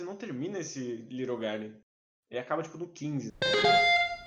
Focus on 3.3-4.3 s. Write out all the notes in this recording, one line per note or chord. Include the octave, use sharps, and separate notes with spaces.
C5
G#4
F5